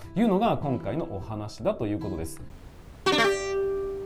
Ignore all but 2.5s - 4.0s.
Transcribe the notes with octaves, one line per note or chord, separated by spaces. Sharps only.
F#4
D4
A3
G4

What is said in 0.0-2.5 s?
いうのが今回のお話だということです。